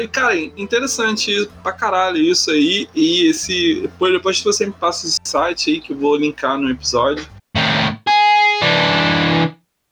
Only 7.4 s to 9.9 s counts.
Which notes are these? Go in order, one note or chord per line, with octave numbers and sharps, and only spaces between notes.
A2 D#3
G#4
E3 D4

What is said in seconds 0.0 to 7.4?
E, cara, interessante pra caralho isso aí. E esse. Depois que você me passa esse site aí, que eu vou linkar no episódio.